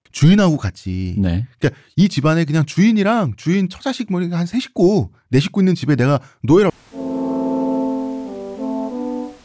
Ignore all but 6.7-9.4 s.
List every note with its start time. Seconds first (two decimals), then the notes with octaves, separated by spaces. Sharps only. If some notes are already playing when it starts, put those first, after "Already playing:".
6.94 F#2 E3 A3 C4
8.24 G3 B3
8.57 A3 C4
8.90 B3 D4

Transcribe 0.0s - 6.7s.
주인하고 같이. 네. 그러니까 이 집안에 그냥 주인이랑 주인 처자식 뭐한세 식구 네 식구 있는 집에 내가 노예를